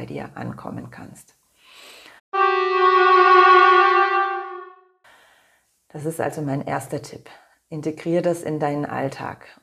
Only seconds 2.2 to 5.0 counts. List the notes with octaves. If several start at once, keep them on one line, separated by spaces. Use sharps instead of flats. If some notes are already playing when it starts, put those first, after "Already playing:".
F#4 G4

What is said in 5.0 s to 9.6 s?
Das ist also mein erster Tipp. Integriere das in deinen Alltag.